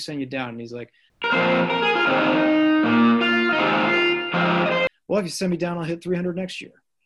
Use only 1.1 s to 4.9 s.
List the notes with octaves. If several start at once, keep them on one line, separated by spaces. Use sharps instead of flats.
A#4
A#2 F3 C4 C5
A#4
G#4
F4
C3 D#3 C4 D#4
A#2 A#3
F4
D#4
C3 D#3 G#3 C4 F4
F2 F3 G#3 C4 F4
D#4
F4
D#5
C5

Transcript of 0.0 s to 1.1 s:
send you down? And he's like